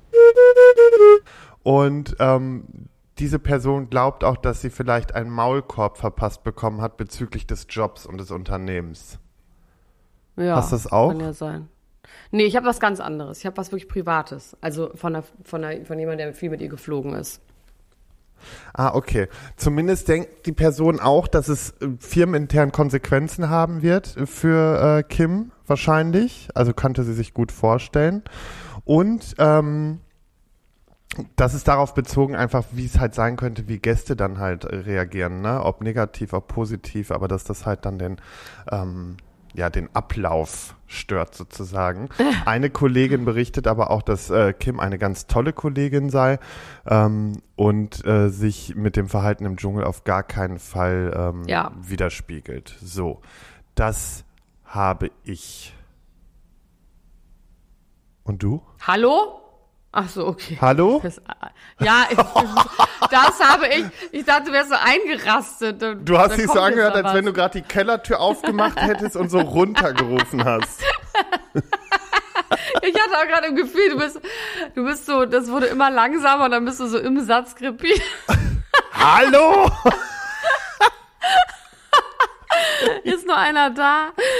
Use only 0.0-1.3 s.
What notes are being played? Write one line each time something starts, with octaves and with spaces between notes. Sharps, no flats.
A#4
B4
B4
A#4
A#4
G#4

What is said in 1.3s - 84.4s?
Und ähm, diese Person glaubt auch, dass sie vielleicht einen Maulkorb verpasst bekommen hat bezüglich des Jobs und des Unternehmens. Ja, Hast das auch? Kann ja sein. Nee, ich habe was ganz anderes. Ich habe was wirklich Privates. Also von, einer, von, einer, von jemandem, der viel mit ihr geflogen ist. Ah, okay. Zumindest denkt die Person auch, dass es äh, firmenintern Konsequenzen haben wird für äh, Kim wahrscheinlich. Also kannte sie sich gut vorstellen. Und ähm, das ist darauf bezogen, einfach wie es halt sein könnte, wie Gäste dann halt reagieren, ne? Ob negativ, ob positiv, aber dass das halt dann den ähm, ja, den Ablauf stört sozusagen. Eine Kollegin berichtet aber auch, dass äh, Kim eine ganz tolle Kollegin sei ähm, und äh, sich mit dem Verhalten im Dschungel auf gar keinen Fall ähm, ja. widerspiegelt. So, das habe ich. Und du? Hallo? Ach so, okay. Hallo? Ja, ich, das habe ich. Ich dachte, du wärst so eingerastet. Du hast dich so angehört, als wenn du gerade die Kellertür aufgemacht hättest und so runtergerufen hast. Ich hatte auch gerade im Gefühl, du bist, du bist so, das wurde immer langsamer und dann bist du so im Satz krepiert. Hallo? Ist nur einer da.